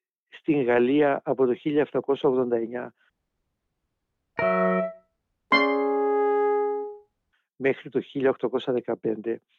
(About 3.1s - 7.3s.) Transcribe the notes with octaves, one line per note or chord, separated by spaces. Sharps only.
F#3 A#4 E5
C#4 G#4 D5 C6